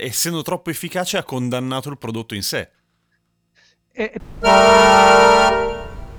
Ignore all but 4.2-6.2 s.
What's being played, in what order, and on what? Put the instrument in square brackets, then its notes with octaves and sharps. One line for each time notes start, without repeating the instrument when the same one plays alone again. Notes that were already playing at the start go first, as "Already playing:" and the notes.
[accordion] G3 A3 A#4 F6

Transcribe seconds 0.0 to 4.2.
essendo troppo efficace, ha condannato il prodotto in sé. Eh,